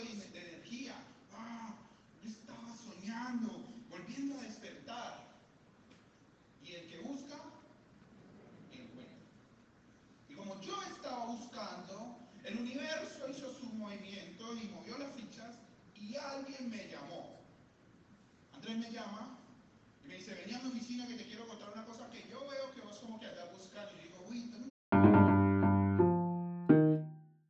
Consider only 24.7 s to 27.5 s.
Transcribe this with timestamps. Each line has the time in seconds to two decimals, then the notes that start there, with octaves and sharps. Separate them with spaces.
24.92 G2
25.04 G#2
25.14 G2
25.28 G2
25.63 G2
25.99 F3
26.69 D#3